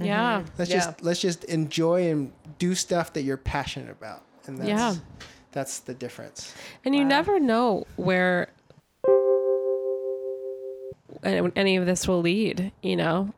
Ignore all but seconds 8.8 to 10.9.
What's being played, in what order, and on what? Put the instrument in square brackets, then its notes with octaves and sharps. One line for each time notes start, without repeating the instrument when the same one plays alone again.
[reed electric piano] G4 C5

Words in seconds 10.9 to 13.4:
any any of this will lead, you know?